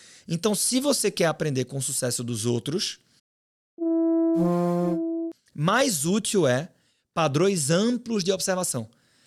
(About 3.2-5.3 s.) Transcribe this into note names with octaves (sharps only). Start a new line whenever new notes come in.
E4
F3
E4